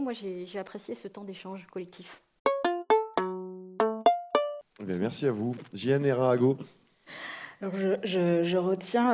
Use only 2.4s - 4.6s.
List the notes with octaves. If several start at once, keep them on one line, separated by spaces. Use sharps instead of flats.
C#5
F4
A4
F#3
A3
F5
D5